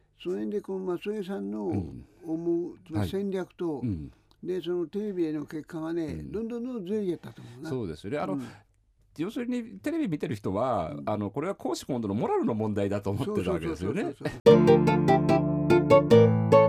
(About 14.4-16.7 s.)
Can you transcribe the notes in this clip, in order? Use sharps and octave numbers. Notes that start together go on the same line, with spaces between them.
D2 D3 F3 A#4 D5
G4 A#4
F4 A4
E4 G4
E4 G4
F4 A4
A4 C#5
A2 E3 A#4 D5
A4 C#5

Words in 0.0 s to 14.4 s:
その辺でこの松江さんの思う、戦略と、でそのテレビへの結果がね、どん。どんどんどんずれてったと思うな。そうですよね。あの、要するにテレビ見てる人は、あのこれは公私混同のモラルの問題だと思ってるわけですよね。